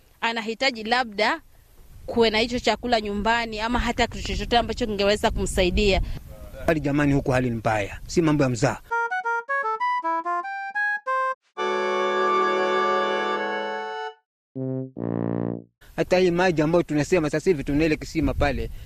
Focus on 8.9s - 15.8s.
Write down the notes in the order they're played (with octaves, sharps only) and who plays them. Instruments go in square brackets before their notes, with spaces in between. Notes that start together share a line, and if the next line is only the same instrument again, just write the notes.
[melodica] A#4
F#5
A#4
C#5
A4
B5
E4
F4
G5
G#5
C5
[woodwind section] E2 G#3 C#5 [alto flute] F#4 [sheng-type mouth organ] A4 F#5 [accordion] D6
[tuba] C3
A#1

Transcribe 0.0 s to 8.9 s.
anahitaji labda kuwe na hicho chakula nyumbani ama hata kitu chochote ambacho kingeweza kumsaidia. Hali jamani, huku hali ni mbaya, si mambo ya mzaa.